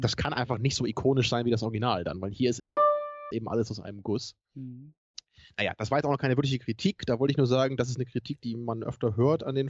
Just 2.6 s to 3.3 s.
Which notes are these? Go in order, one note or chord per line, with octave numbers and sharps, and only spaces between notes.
D5